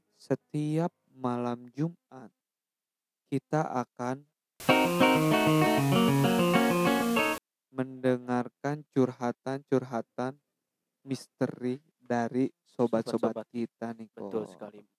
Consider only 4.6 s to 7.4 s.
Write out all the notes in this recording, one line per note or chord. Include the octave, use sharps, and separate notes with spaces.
C4 D#4 F#4 A#4
F3
C4 D#4 F#4 A#4
D#3
A3 D#4 F#4
D#3
A3 D#4 F#4
C#3
F#3 A#3
C#3
F#3 A#3
F3
A#3 C#4 F#4
F3
A#3 C#4 F#4
A#3
D#4 A4 C#5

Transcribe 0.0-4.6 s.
setiap malam Jumat kita akan